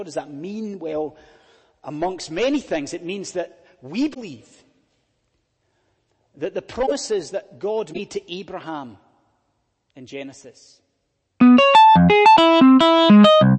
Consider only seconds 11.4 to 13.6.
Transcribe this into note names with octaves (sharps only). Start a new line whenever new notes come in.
B3
C#5
A5
F2
G#4
A5
E4
C4
E4
G#3
D#5
C2